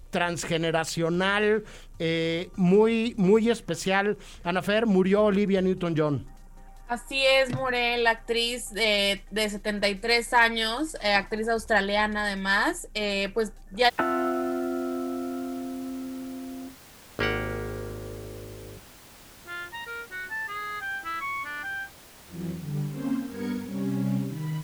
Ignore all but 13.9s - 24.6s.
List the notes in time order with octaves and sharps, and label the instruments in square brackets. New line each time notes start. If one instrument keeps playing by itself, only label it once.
[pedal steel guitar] C4 F4 E5 F#5 A5
[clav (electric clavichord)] G#1 A#3 G4 F#5
[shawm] F4
A#5
A#4
F#4
A5
G#4
G5
E4
C#6
D4
G5
[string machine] F2 E3 F#3
D3 G3
A#3 C4 C#4 C5
G2 B3 A#4 G#6 C#7
C3 G3 C#4
D#3 B5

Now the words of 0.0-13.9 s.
transgeneracional, eh, muy, muy especial. Anafer murió Olivia Newton-John. Así es, Morel, actriz de, de 73 años, eh, actriz australiana además, eh, pues ya